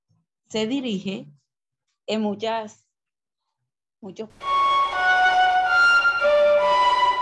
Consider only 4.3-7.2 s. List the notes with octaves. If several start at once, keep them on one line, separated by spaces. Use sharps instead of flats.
C#6
F#5
F6
D5
B5